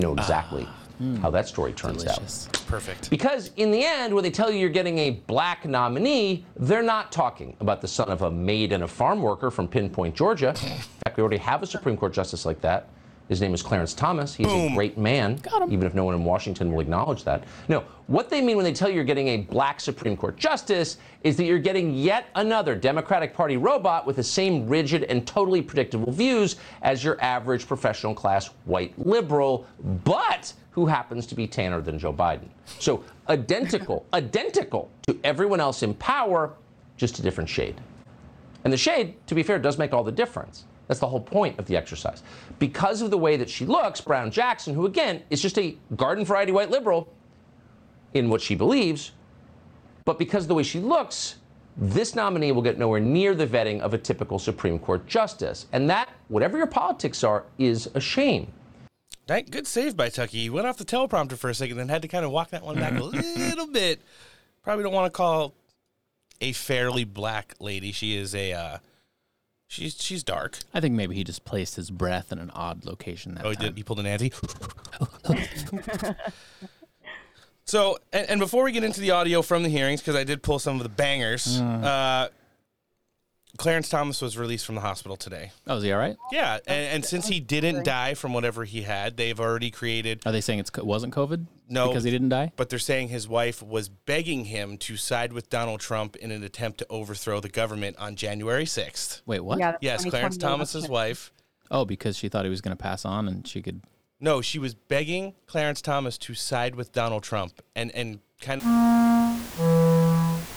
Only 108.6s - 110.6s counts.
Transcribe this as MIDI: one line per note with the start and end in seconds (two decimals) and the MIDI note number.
108.63 109.45 58
109.58 110.38 52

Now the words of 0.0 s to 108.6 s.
know exactly how that story turns out. Perfect. Because in the end, when they tell you you're getting a black nominee, they're not talking about the son of a maid and a farm worker from Pinpoint, Georgia. In fact, we already have a Supreme Court justice like that. His name is Clarence Thomas. He's a great man, even if no one in Washington will acknowledge that. No, what they mean when they tell you you're getting a black Supreme Court justice is that you're getting yet another Democratic Party robot with the same rigid and totally predictable views as your average professional class white liberal, but who happens to be tanner than Joe Biden. So identical, identical to everyone else in power, just a different shade. And the shade, to be fair, does make all the difference. That's the whole point of the exercise. Because of the way that she looks, Brown Jackson, who again is just a garden variety white liberal in what she believes, but because of the way she looks, this nominee will get nowhere near the vetting of a typical Supreme Court justice. And that, whatever your politics are, is a shame. Right, good save by Tucky. He went off the teleprompter for a second, then had to kind of walk that one back a little bit. Probably don't want to call a fairly black lady. She is a uh, she's she's dark. I think maybe he just placed his breath in an odd location that Oh, he time. did. He pulled an Nancy. so, and, and before we get into the audio from the hearings, because I did pull some of the bangers, uh, Clarence Thomas was released from the hospital today. Oh, is he all right? Yeah, and, and since he didn't die from whatever he had, they've already created. Are they saying it wasn't COVID? No, Because he didn't die? But they're saying his wife was begging him to side with Donald Trump in an attempt to overthrow the government on January sixth. Wait, what? Yeah, Yes, Clarence Thomas's wife. Oh, because she thought he was going to pass on and she could. No, she was begging Clarence Thomas to side with Donald Trump and and kind